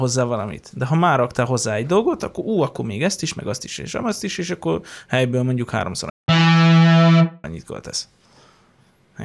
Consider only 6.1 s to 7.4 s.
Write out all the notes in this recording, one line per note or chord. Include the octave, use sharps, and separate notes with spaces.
E3